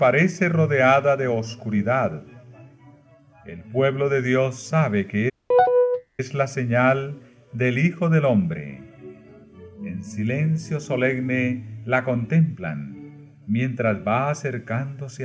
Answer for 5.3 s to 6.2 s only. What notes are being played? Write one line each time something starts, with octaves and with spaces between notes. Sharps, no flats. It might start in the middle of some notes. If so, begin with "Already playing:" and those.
B4
F#5
B4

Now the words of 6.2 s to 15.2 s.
es la señal del Hijo del Hombre. En silencio solemne la contemplan mientras va acercándose